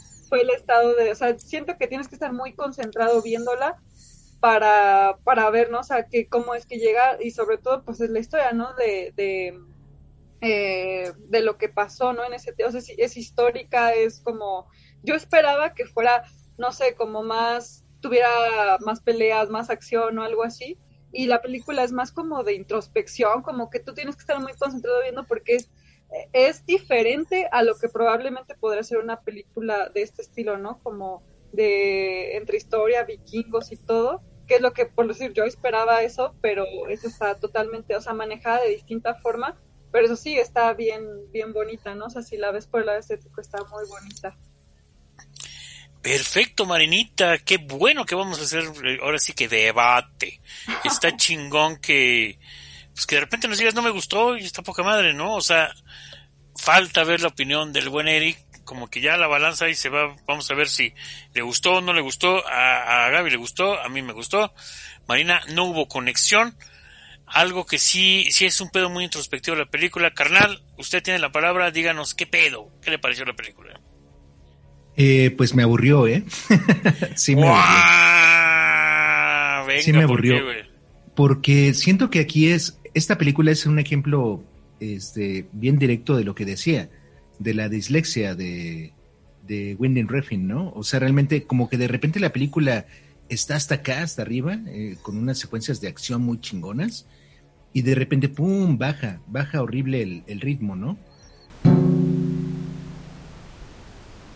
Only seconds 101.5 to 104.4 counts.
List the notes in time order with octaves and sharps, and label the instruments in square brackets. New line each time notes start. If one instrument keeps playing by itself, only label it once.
[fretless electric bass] D3 F3 F#3 C4